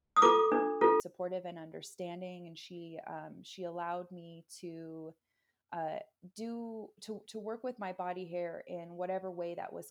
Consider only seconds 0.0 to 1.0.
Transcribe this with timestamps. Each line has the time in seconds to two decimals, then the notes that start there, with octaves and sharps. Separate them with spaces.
0.16 D#6
0.22 F4 A4 D6
0.52 D4
0.81 F4 A4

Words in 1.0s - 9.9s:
supportive and understanding, and she um, she allowed me to uh, do to to work with my body hair in whatever way that was